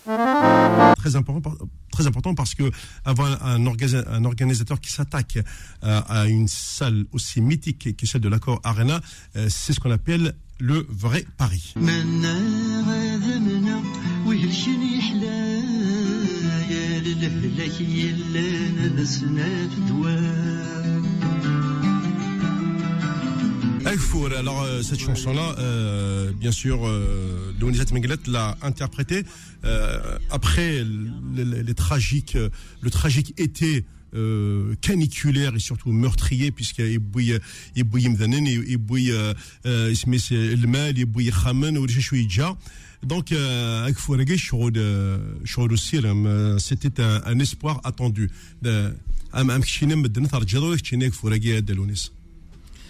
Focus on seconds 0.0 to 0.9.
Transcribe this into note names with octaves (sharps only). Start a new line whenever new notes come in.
A3
A#3
C4
D4
A2 F3 C4 D#4
A#3 D4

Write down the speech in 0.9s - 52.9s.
très important, très important parce que avoir un, un organisateur qui s'attaque à une salle aussi mythique que celle de l'Accord Arena, c'est ce qu'on appelle le vrai Paris. Alors euh, cette chanson-là, euh, bien sûr, euh, Lounisette Mengelet l'a interprétée euh, après les, les tragiques, le tragique été euh, caniculaire et surtout meurtrier puisqu'il bouille il bouille mdanen il bouille اسمه المال يبوي خمن ولا شوي يجا donc euh, Elfour, رجع شعور شعور السيرم euh, c'était un, un espoir attendu de ام ام كشينا مدنا ترجعوا كشينا Elfour, رجع دلونيس